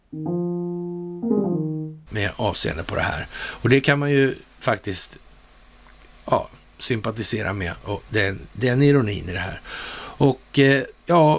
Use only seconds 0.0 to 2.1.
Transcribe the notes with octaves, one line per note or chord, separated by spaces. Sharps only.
D#3
F3
A#3
G#3
G3
F3
D#3